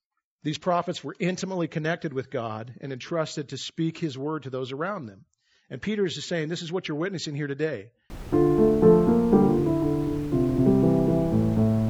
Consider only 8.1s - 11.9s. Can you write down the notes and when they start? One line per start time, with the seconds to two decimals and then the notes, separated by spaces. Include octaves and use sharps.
8.32 D3 F4
8.58 A3
8.82 F3 A3 A4
9.07 A#3
9.32 D3 G3 G4
9.42 G4
9.49 F4
9.58 D3
9.66 E4
9.82 D3
10.07 D3
10.32 C3 F4
10.49 F4
10.58 C3
10.66 G3 G4
10.83 E3
11.08 E3
11.32 A2
11.57 A2